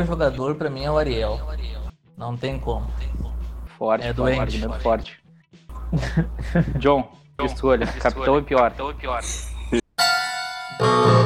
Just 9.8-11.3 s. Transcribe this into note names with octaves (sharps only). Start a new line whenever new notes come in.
F5 F#5 A5 B5
B1 B2
A#1 G#2